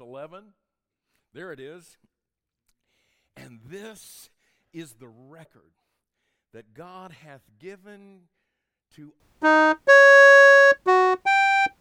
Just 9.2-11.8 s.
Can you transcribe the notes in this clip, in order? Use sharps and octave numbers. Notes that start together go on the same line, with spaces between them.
D#4
C#5
F#4
G5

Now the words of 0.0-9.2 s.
11, there it is. And this is the record that God hath given to